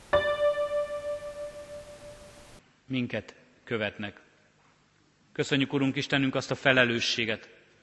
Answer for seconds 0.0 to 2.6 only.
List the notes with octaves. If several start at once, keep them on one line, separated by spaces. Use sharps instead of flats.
D5 A6